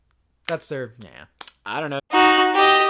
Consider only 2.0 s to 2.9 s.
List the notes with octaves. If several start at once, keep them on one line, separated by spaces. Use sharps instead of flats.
D#4 F#4
G4 D#5